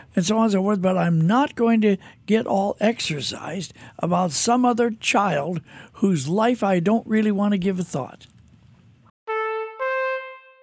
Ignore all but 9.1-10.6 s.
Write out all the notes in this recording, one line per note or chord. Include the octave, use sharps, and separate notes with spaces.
A4
C5